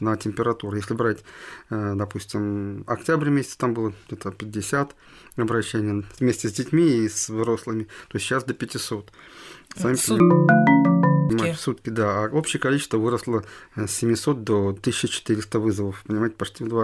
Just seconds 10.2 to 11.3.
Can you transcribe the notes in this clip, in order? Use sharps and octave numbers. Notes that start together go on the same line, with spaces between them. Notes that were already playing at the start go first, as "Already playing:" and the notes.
Already playing: F3 D#4 F4
D3
A3
C#4
F3
D3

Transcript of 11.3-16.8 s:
понимаете, сутки, да. А общее количество выросло э, с 700 до 1400 вызовов, понимаете, почти в два